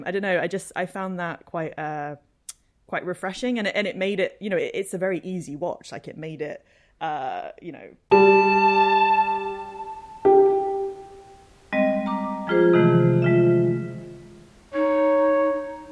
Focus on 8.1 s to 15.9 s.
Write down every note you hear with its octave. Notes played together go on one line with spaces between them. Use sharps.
G3 A5
G4
G3 G#3 C4 D#5
A#5 D6
F3 G#3 F4 G#4 C5
C3 D#3 E3 G#3 A3
G#3 F4 E5
D#4 C#5